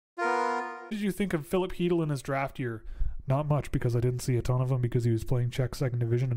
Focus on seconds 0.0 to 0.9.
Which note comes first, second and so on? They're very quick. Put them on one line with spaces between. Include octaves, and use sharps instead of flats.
F4 A#4 B3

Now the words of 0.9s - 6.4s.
did you think of Filip Chytil in his draft year? Not much because I didn't see a ton of him because he was playing Czech second division